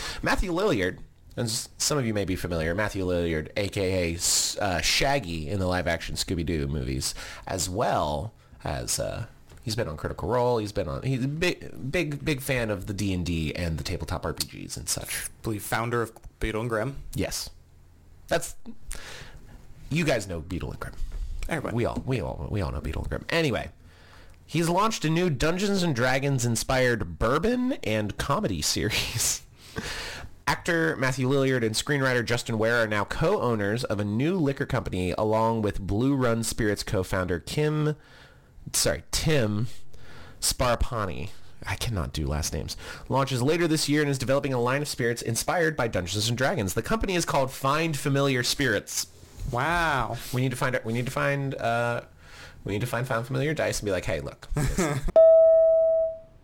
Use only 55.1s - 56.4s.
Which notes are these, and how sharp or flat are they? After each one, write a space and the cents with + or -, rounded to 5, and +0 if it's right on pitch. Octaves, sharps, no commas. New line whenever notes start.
E5 -25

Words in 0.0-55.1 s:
Matthew Lilliard, and some of you may be familiar, Matthew Lilliard, aka uh, Shaggy in the live-action Scooby-Doo movies, as well as uh, he's been on Critical Role. He's been on. He's a big big big fan of the D and D and the tabletop RPGs and such. I believe founder of Beadle and Grimm. Yes, that's you guys know Beadle and Grimm. Everybody. We all we all we all know Beadle and Grimm. Anyway, he's launched a new Dungeons and Dragons inspired bourbon and comedy series. Actor Matthew Lilliard and screenwriter Justin Ware are now co-owners of a new liquor company along with Blue Run Spirits co-founder Kim sorry, Tim Sparapani. I cannot do last names. Launches later this year and is developing a line of spirits inspired by Dungeons and Dragons. The company is called Find Familiar Spirits. Wow. We need to find we need to find uh, we need to find found familiar dice and be like, hey, look,